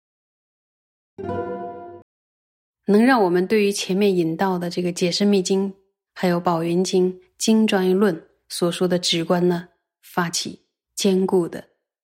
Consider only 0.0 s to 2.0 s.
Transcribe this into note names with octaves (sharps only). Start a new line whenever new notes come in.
G4
F4
B4
F4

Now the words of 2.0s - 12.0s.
能让我们对于前面引到的这个《解释密经》还有《宝云经》《经专业论》所说的直观呢，发起坚固的